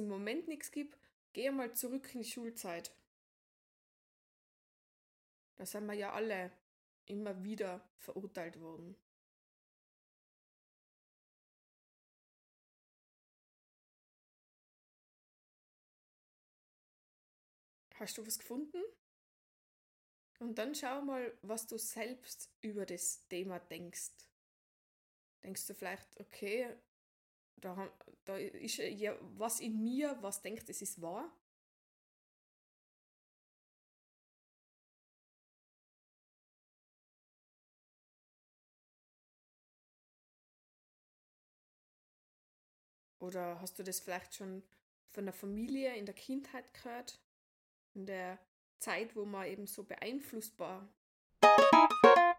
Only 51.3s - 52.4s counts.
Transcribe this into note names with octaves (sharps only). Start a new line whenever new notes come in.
G#4 D#5 A#5
C#5 D#5
D#4 E4 D#5 G#5
D#6
F#4 A#4 C5 C#5
F4